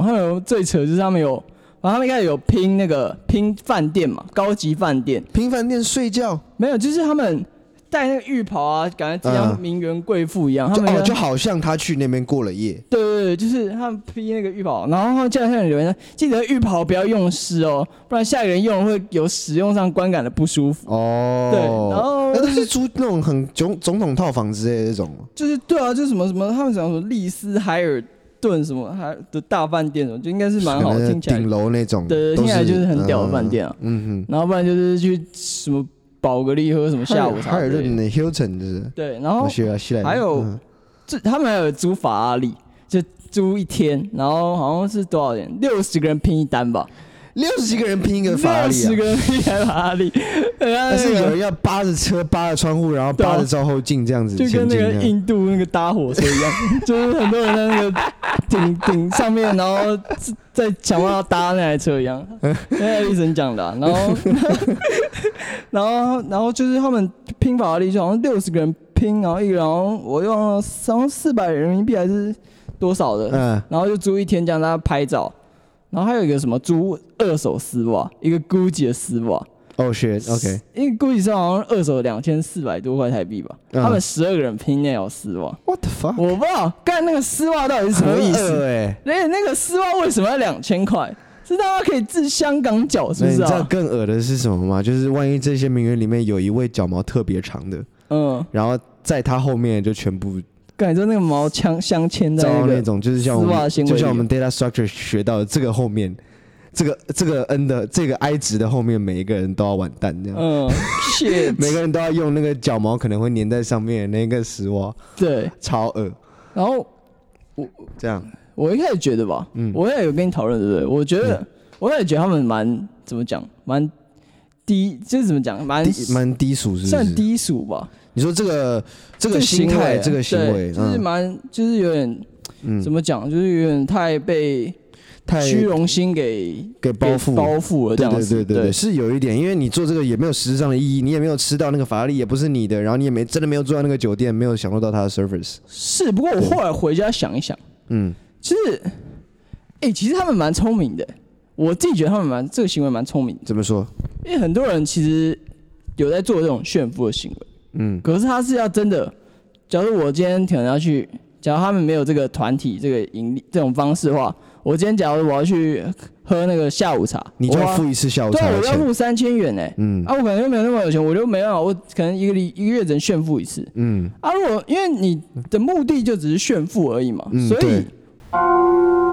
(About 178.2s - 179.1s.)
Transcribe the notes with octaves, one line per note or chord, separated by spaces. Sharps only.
F3 F4 F#4